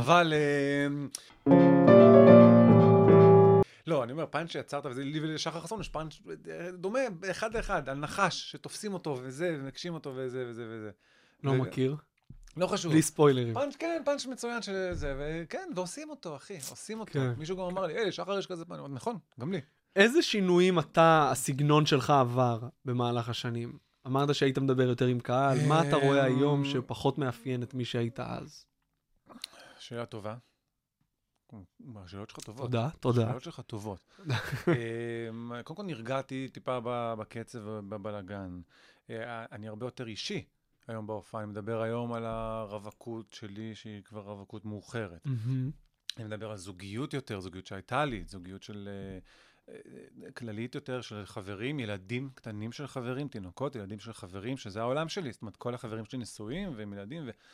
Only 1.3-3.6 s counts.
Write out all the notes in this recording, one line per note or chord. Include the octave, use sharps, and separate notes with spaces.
C#3 F3
A#2 G3 D5
E5
C#5
A#2 F3 D5
A2 E3 G3
A2 E3 G3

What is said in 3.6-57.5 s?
לא, אני אומר, פאנץ' שיצרת, וזה לי ולשחר חסון, יש פאנץ' אה, דומה, אחד לאחד, על נחש, שתופסים אותו וזה, ומקשים אותו וזה וזה וזה. לא מכיר, לא חשוב. בלי ספוילרים. פאנץ', כן, פאנץ' מצוין של זה, וכן, ועושים אותו, אחי, עושים אותו. כן. מישהו גם אמר לי, היי, לשחר יש כזה פאנץ', נכון, גם לי. איזה שינויים אתה, הסגנון שלך עבר במהלך השנים? אמרת שהיית מדבר יותר עם קהל, מה אתה רואה אמ, היום שפחות מאפיין את מי שהיית אז? שאלה טובה. השאלות שלך טובות. תודה, תודה. השאלות שלך טובות. אמ, קודם כל נרגעתי טיפה בקצב ובבלאגן. אה, אני הרבה יותר אישי היום בהופעה. אני מדבר היום על הרווקות שלי, שהיא כבר רווקות מאוחרת. מהמם. אני מדבר על זוגיות יותר, זוגיות שהייתה לי, זוגיות של... אה, אה, כללית יותר של חברים, ילדים קטנים של חברים, תינוקות, ילדים של חברים, שזה העולם שלי. זאת אומרת, כל החברים שלי נשואים והם ילדים,